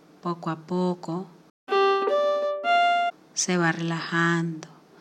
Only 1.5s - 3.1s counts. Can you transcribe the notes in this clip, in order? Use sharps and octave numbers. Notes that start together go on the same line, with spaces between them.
G4
D5
F5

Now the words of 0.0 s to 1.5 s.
poco a poco